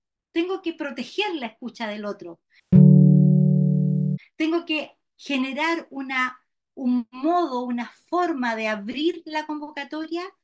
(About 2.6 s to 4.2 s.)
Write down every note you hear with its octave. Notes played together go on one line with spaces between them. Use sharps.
D3 F#3